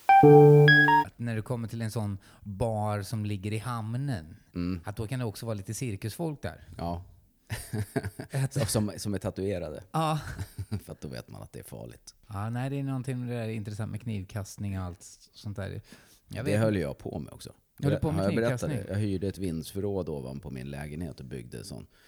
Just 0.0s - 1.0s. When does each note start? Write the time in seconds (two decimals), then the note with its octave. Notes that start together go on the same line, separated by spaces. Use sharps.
0.09 G5
0.23 D3
0.68 G#6
0.88 A#5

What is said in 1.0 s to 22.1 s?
Att när du kommer till en sån bar som ligger i hamnen, att då kan det också vara lite cirkusfolk där. Ja. Som, som är tatuerade. Ja. För att då vet man att det är farligt. Ja, nej det är någonting med det där intressant med knivkastning och allt sånt där. Det höll jag på med också. Höll du på med jag knivkastning? det? Jag hyrde ett vindsförråd ovanpå min lägenhet och byggde en sån